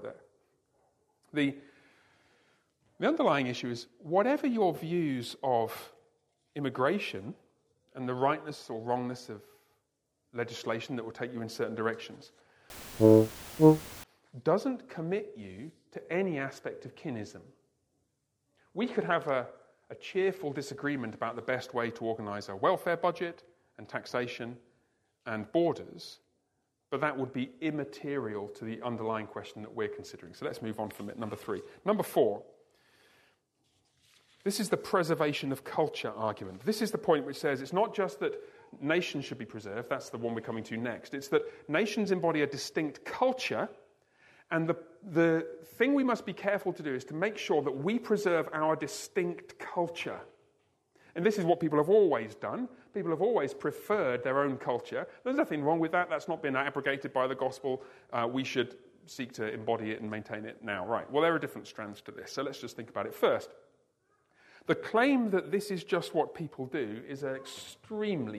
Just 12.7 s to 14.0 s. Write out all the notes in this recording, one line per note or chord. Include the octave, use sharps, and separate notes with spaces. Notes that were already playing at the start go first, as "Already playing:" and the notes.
A2
D#3